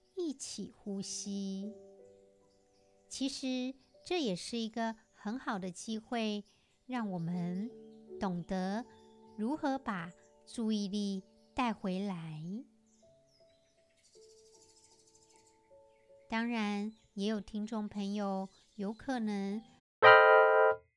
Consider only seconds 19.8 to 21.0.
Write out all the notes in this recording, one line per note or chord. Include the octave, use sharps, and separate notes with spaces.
A4 C5 D#5 G5 B5 F6